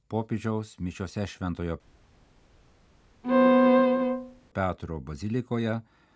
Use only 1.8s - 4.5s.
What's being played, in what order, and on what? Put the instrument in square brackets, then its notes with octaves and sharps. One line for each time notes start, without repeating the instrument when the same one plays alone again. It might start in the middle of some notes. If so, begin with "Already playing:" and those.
[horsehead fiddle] B3 C5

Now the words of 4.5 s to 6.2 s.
Petro bazilikoje